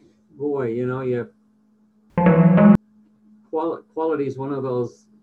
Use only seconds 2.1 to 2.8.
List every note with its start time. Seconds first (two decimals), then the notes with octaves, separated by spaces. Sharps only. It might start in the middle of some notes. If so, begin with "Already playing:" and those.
2.18 F3
2.26 E3 F#3
2.57 F#3 G#3